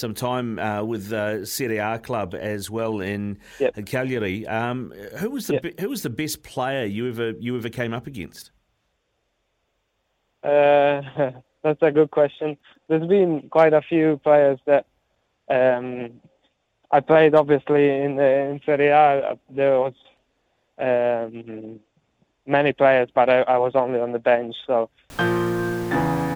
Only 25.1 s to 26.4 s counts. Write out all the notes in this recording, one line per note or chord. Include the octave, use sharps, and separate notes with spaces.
A#2 F3 G6
E2 C#3 E3 A6